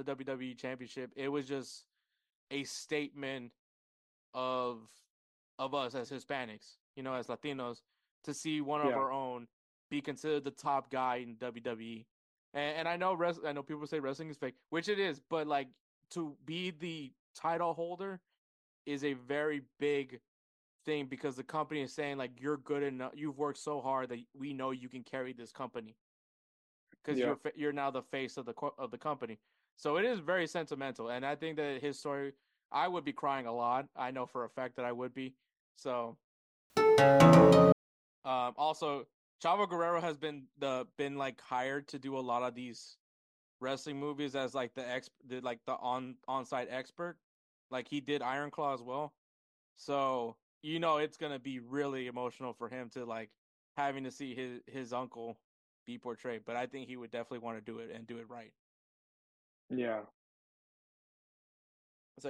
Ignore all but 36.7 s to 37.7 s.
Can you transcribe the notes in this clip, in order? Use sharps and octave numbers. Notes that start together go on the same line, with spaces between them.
A4
C#3
E2
F2
D#5